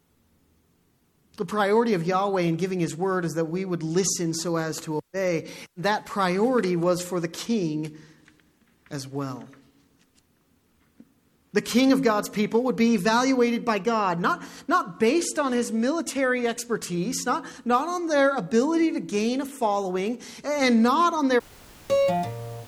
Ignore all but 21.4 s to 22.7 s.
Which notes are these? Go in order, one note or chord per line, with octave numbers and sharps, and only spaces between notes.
C#5
F3
A#2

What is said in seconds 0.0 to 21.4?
The priority of Yahweh in giving His Word is that we would listen so as to obey. That priority was for the king as well. The king of God's people would be evaluated by God, not, not based on his military expertise, not, not on their ability to gain a following, and not on their